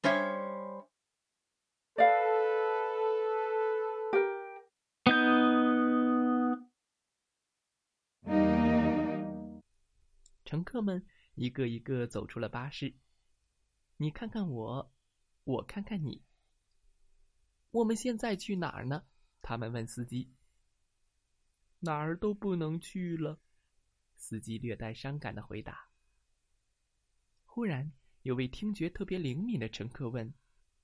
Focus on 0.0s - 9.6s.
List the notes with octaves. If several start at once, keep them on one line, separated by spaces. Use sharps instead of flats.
G3 C#4 C5 C#5 E5
A4 B4 D5 F5
G4 A#4
B3 D#4 G6
E2 G3 A#3 D#4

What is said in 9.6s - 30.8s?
乘客们一个一个走出了巴士。你看看我，我看看你。我们现在去哪儿呢？他们问司机。哪儿都不能去了，司机略带伤感的回答。忽然，有位听觉特别灵敏的乘客问